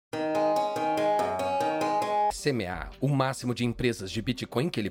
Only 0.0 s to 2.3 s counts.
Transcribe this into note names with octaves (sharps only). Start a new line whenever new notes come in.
D#3
G#3
C#4
D#3
G#3
F#2
C#4
D#3
G#3
G#3